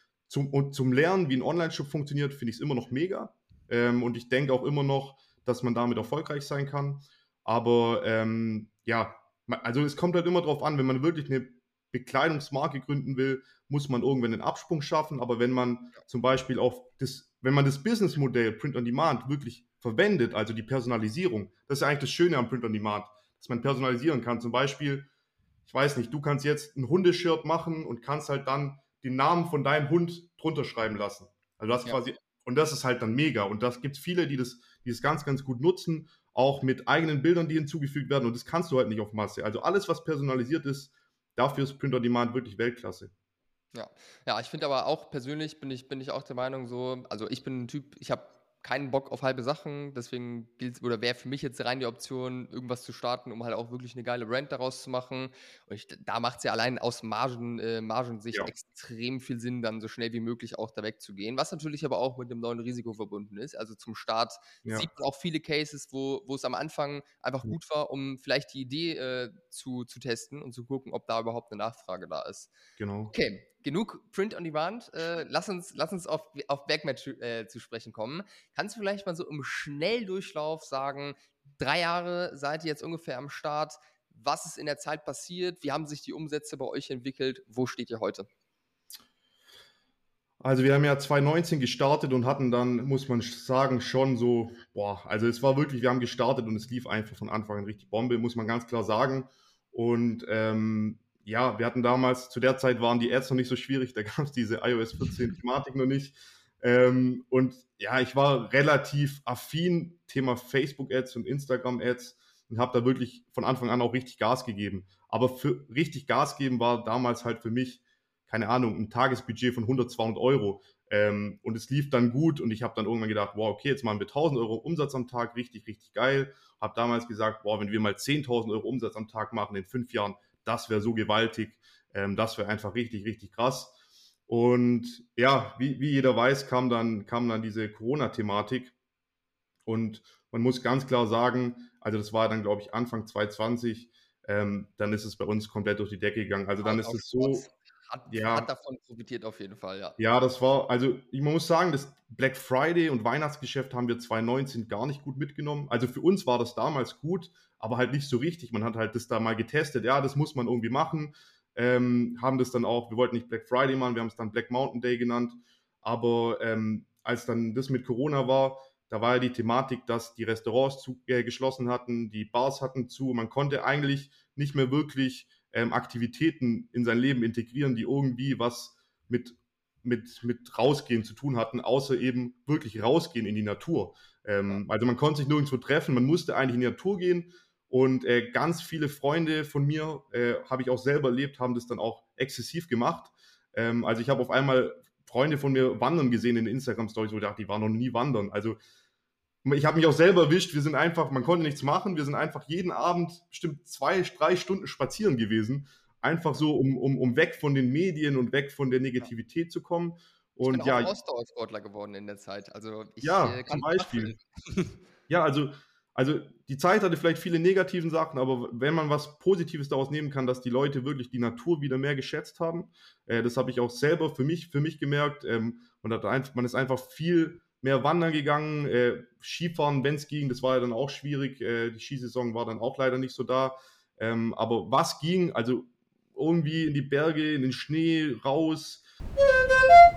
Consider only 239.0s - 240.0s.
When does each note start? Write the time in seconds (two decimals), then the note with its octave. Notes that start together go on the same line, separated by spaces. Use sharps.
239.17 C#5
239.28 C5
239.48 C5
239.69 F5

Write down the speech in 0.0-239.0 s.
zum, und zum Lernen, wie ein Online-Shop funktioniert, finde ich es immer noch mega. Ähm, und ich denke auch immer noch, dass man damit erfolgreich sein kann. Aber ähm, ja, also es kommt halt immer drauf an, wenn man wirklich eine Bekleidungsmarke gründen will, muss man irgendwann einen Absprung schaffen. Aber wenn man zum Beispiel auf das, wenn man das Businessmodell Print on Demand wirklich verwendet, also die Personalisierung, das ist eigentlich das Schöne am Print on Demand, dass man personalisieren kann. Zum Beispiel, ich weiß nicht, du kannst jetzt ein Hundeshirt machen und kannst halt dann den Namen von deinem Hund drunter schreiben lassen. Also das ja. quasi, und das ist halt dann mega. Und das gibt viele, die das, die das ganz, ganz gut nutzen, auch mit eigenen Bildern, die hinzugefügt werden. Und das kannst du halt nicht auf Masse. Also alles, was personalisiert ist, dafür ist Print on Demand wirklich Weltklasse. Ja, ja, ich finde aber auch persönlich bin ich bin ich auch der Meinung so, also ich bin ein Typ, ich habe keinen Bock auf halbe Sachen, deswegen gilt oder wäre für mich jetzt rein die Option, irgendwas zu starten, um halt auch wirklich eine geile Brand daraus zu machen. Und ich, da macht es ja allein aus Margen, äh, Margensicht ja. extrem viel Sinn, dann so schnell wie möglich auch da wegzugehen. Was natürlich aber auch mit dem neuen Risiko verbunden ist. Also zum Start ja. sieht man auch viele Cases, wo, wo es am Anfang einfach gut war, um vielleicht die Idee äh, zu, zu testen und zu gucken, ob da überhaupt eine Nachfrage da ist. Genau. Okay, genug Print on Demand. Äh, lass uns, lass uns auf, auf Backmatch äh, zu sprechen kommen. Kannst du vielleicht mal so im Schnelldurchlauf sagen, drei Jahre seid ihr jetzt ungefähr am Start. Was ist in der Zeit passiert? Wie haben sich die Umsätze bei euch entwickelt? Wo steht ihr heute? Also wir haben ja 2019 gestartet und hatten dann, muss man sagen, schon so, boah, also es war wirklich, wir haben gestartet und es lief einfach von Anfang an richtig Bombe, muss man ganz klar sagen. Und ähm, ja, wir hatten damals, zu der Zeit waren die Ads noch nicht so schwierig, da gab es diese iOS 14 Thematik noch nicht. Ähm, und ja, ich war relativ affin Thema Facebook-Ads und Instagram-Ads und habe da wirklich von Anfang an auch richtig Gas gegeben. Aber für richtig Gas geben war damals halt für mich, keine Ahnung, ein Tagesbudget von 100, 200 Euro. Ähm, und es lief dann gut und ich habe dann irgendwann gedacht, wow, okay, jetzt machen wir 1000 Euro Umsatz am Tag, richtig, richtig geil. Habe damals gesagt, wow, wenn wir mal 10.000 Euro Umsatz am Tag machen in fünf Jahren, das wäre so gewaltig, ähm, das wäre einfach richtig, richtig krass. Und ja, wie, wie jeder weiß, kam dann, kam dann diese Corona-Thematik. Und man muss ganz klar sagen, also das war dann, glaube ich, Anfang 2020, ähm, dann ist es bei uns komplett durch die Decke gegangen. Also dann ist es so. Hat, ja, hat davon profitiert auf jeden Fall, ja. Ja, das war, also ich muss sagen, das Black Friday und Weihnachtsgeschäft haben wir 2019 gar nicht gut mitgenommen. Also für uns war das damals gut, aber halt nicht so richtig. Man hat halt das da mal getestet, ja, das muss man irgendwie machen. Ähm, haben das dann auch, wir wollten nicht Black Friday machen, wir haben es dann Black Mountain Day genannt. Aber ähm, als dann das mit Corona war, da war ja die Thematik, dass die Restaurants zu, äh, geschlossen hatten, die Bars hatten zu. Man konnte eigentlich nicht mehr wirklich ähm, Aktivitäten in sein Leben integrieren, die irgendwie was mit mit, mit rausgehen zu tun hatten, außer eben wirklich rausgehen in die Natur. Ähm, also man konnte sich nirgendwo treffen, man musste eigentlich in die Natur gehen und äh, ganz viele Freunde von mir, äh, habe ich auch selber erlebt, haben das dann auch exzessiv gemacht. Ähm, also ich habe auf einmal Freunde von mir wandern gesehen in den Instagram-Stories, wo ich dachte, die waren noch nie wandern. Also ich habe mich auch selber erwischt, wir sind einfach, man konnte nichts machen, wir sind einfach jeden Abend bestimmt zwei, drei Stunden spazieren gewesen. Einfach so, um, um, um weg von den Medien und weg von der Negativität zu kommen. Und ich bin ja, auch Ausdauersportler geworden in der Zeit. Also ich ja, äh, zum Beispiel. ja, also, also die Zeit hatte vielleicht viele negativen Sachen, aber wenn man was Positives daraus nehmen kann, dass die Leute wirklich die Natur wieder mehr geschätzt haben, äh, das habe ich auch selber für mich, für mich gemerkt. Ähm, man, hat einfach, man ist einfach viel mehr wandern gegangen, äh, Skifahren, wenn es ging, das war ja dann auch schwierig. Äh, die Skisaison war dann auch leider nicht so da. Ähm, aber was ging, also irgendwie in die Berge, in den Schnee, raus,